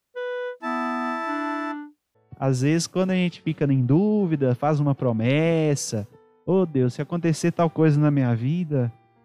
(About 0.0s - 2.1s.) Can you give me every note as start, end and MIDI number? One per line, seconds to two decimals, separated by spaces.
0.16 0.51 71
0.63 1.17 59
0.63 1.71 64
0.63 1.71 81
1.27 1.85 62